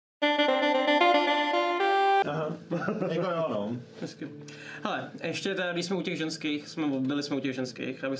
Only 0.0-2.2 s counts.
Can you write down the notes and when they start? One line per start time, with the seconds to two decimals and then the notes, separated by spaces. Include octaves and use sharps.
0.22 D4
0.38 D4
0.48 C4
0.62 D4
0.74 C4
0.87 D4
1.00 F4
1.14 D4
1.27 D4
1.53 F4
1.80 G4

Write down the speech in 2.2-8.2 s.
Aha. jako jo, no. Hezky. Hele, ještě teda, když jsme u těch ženských, jsme, byli jsme u těch ženských, abych